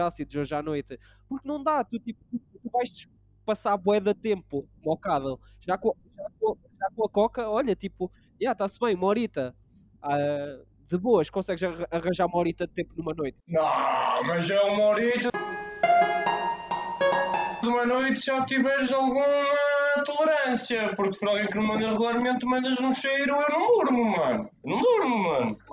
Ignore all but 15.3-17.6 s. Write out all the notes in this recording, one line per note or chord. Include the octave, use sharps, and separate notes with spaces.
G#4
F5
G#4
A#5
A#5
C#5
A#5
A5